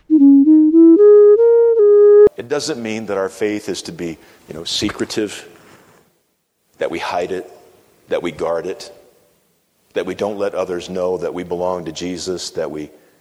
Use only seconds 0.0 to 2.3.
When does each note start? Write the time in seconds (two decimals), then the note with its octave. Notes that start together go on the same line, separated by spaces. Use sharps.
0.10 D#4
0.19 C#4
0.45 D#4
0.72 E4
0.97 G#4
1.37 A#4
1.75 A#4
1.79 G#4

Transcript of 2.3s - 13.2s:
it doesn't mean that our faith is to be, you know, secretive, that we hide it, that we guard it, that we don't let others know that we belong to Jesus, that we